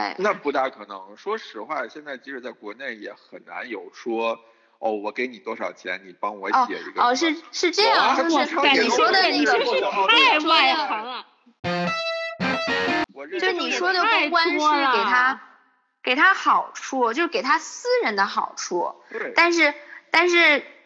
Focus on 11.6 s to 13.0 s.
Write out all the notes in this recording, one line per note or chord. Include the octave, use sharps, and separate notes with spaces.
F3
E5
F#2 C4
E5
C#4 A#4
D#4 F4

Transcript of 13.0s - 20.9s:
就你说的公关是给他给他好处，就是给他私人的好处。对，但是但是